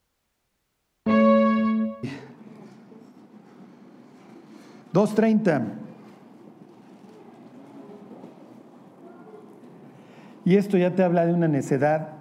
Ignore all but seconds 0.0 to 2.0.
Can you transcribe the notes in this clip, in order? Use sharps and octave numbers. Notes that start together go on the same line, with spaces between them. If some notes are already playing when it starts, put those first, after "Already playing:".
A3 C#5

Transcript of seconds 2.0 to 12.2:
y... 2.30. Y esto ya te habla de una necedad